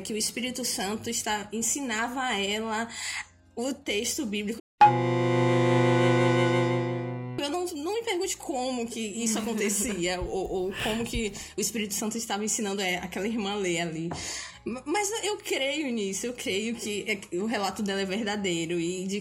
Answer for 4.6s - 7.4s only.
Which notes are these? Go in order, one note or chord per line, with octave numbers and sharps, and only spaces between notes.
B2 F3 G#5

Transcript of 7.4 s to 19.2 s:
Eu não, não me pergunte como que isso acontecia, ou, ou, como que o Espírito Santo estava ensinando aquela irmã a ler ali. Mas eu creio nisso, eu creio que é, o relato dela é verdadeiro e de